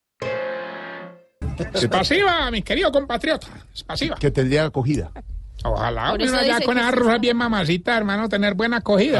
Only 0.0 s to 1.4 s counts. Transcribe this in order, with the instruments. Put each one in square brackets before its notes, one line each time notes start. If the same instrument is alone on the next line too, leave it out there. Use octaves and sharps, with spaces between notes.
[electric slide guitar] F3 C#4 [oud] C5